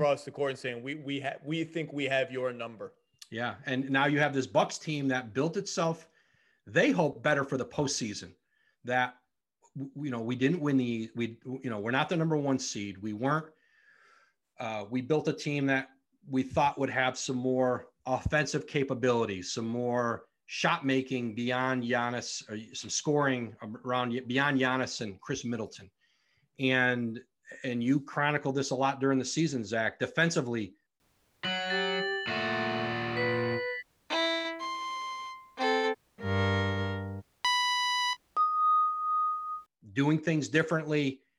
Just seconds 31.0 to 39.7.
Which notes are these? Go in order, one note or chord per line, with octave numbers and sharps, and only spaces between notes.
F#3 F#7
G4 A6
A#2 A3 F#4
B4 B6
E4
C6
C4 A4
G2 A#4
B5
D#6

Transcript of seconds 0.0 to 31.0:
across the court and saying, "We we have we think we have your number." Yeah, and now you have this Bucks team that built itself. They hope better for the postseason. That you know we didn't win the we you know we're not the number one seed. We weren't. Uh, we built a team that we thought would have some more offensive capabilities, some more shot making beyond Giannis, or some scoring around beyond Giannis and Khris Middleton. And and you chronicled this a lot during the season, Zach. Defensively,